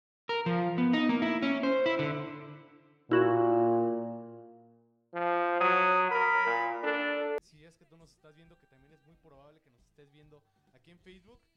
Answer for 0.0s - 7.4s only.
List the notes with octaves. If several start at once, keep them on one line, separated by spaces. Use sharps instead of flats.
A#4
F3
B3
D#4
A#3
E4
C#4
C5
E4
D3
A#2 E4 F#4
F3
F#3 D#6
A#4 B5
A#2
D4 A4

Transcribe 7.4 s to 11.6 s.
si es que tú nos estás viendo, que también es muy probable que nos estés viendo aquí en Facebook,